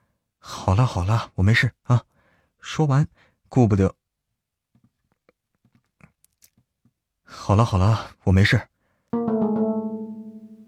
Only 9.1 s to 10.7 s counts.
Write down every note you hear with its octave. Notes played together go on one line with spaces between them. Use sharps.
A#3
A3
G#3
A3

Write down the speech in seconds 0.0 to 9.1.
：“好了好了，我没事啊。”说完，顾不得。好了好了，我没事。